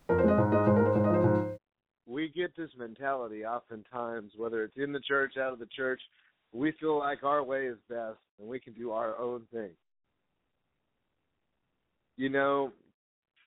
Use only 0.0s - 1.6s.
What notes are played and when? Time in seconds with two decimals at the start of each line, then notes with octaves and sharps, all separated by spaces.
0.09 F2 A#4
0.18 C5
0.24 G#3 D#5
0.37 G#2 C5
0.52 G#3 D#5
0.66 G#2 C5
0.76 A#4
0.81 G#3 C5
0.95 G#2 C5
1.04 D#5
1.10 F3 C5
1.24 G#2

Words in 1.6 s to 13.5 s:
we get this mentality oftentimes, whether it's in the church, out of the church, we feel like our way is best and we can do our own thing. You know,